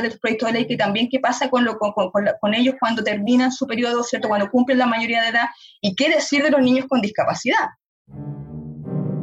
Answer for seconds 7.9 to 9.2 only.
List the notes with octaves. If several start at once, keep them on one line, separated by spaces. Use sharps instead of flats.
C#2 D3
D#2
B2 D3 D#3 F#3 G3 C4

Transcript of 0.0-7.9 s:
de los proyectos de ley, que también qué pasa con, lo, con, con, ellos cuando terminan su periodo, ¿cierto? Cuando cumplen la mayoría de edad, y qué decir de los niños con discapacidad.